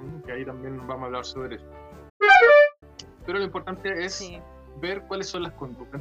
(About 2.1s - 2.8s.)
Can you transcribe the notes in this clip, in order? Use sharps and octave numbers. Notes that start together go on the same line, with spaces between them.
G#4
G5
F#5
A#4
D5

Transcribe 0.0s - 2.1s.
que ahí también vamos a hablar sobre eso.